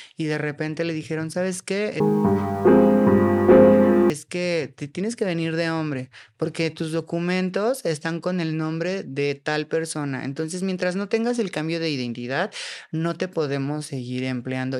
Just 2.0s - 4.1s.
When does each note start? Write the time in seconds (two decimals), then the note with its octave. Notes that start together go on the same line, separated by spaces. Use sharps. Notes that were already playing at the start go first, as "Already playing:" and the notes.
Already playing: D#3 G#3
2.24 G2
2.65 F3 G#3 C4
3.06 G2
3.48 F3 G#3 C4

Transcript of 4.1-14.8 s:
Es que te tienes que venir de hombre porque tus documentos están con el nombre de tal persona. Entonces, mientras no tengas el cambio de identidad, no te podemos seguir empleando.